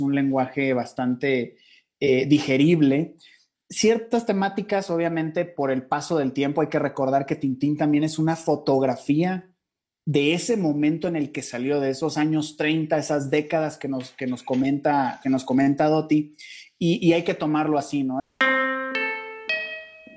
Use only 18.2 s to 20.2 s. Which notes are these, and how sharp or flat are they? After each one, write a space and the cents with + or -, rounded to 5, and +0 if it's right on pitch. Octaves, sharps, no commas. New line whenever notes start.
C4 +10
A4 +5
D#5 +35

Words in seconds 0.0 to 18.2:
un lenguaje bastante eh, digerible. Ciertas temáticas, obviamente, por el paso del tiempo, hay que recordar que Tintín también es una fotografía de ese momento en el que salió, de esos años 30, esas décadas que nos, que nos, comenta, que nos comenta Dotti, y, hay que tomarlo así, ¿no?